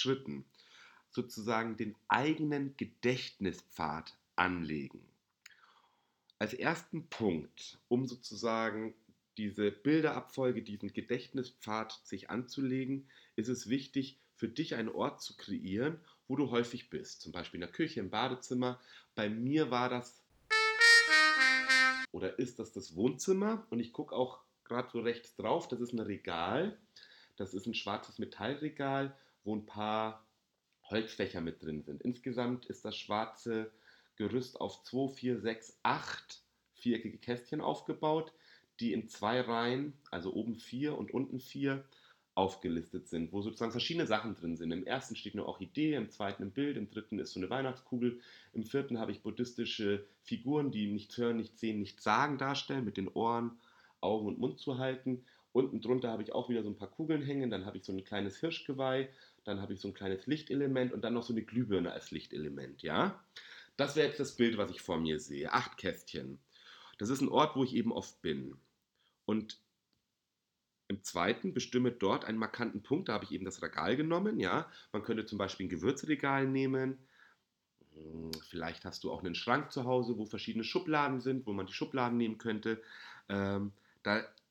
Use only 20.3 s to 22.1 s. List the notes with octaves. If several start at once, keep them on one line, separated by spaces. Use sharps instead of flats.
A4
A#4
D#4
C4
C4